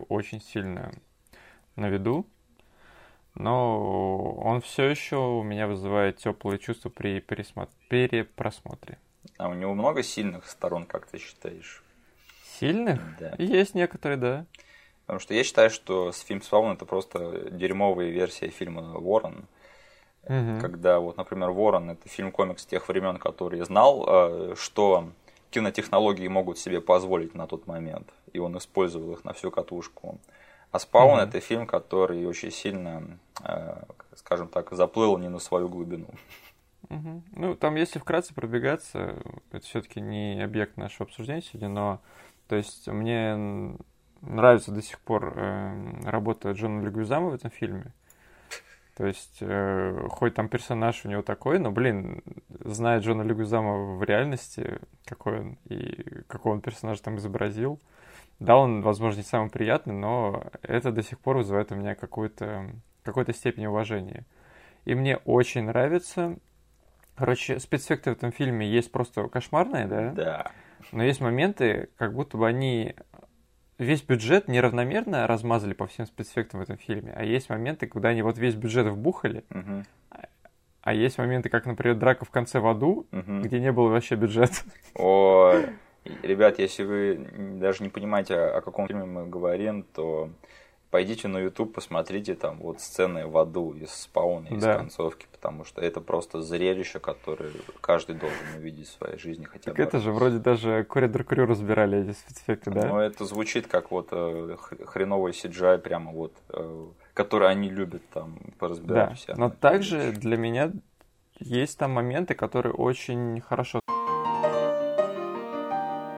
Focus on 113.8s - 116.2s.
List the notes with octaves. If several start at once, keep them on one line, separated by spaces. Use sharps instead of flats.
A#3 C6
D#3 C6
A#3 A#5
A5
D#3 D#5
D5
D4
D4
G3 D#5
F4
A#3
D4
D#3 G5
D4